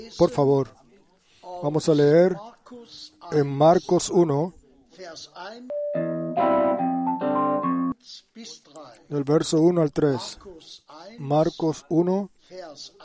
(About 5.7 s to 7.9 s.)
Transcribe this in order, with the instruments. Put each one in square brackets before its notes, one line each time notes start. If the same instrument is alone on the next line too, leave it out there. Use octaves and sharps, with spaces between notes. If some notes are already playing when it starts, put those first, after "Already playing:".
Already playing: [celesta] D5
[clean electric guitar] E2 [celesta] D#5
[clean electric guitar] B2 G3 C4 E4 [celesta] F5
[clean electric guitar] F2 [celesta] G5
[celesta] A5
[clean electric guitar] D3 G3 C4
[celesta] C6
[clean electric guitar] F2 [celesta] C#6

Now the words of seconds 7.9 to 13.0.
del verso 1 al 3. Marcos 1,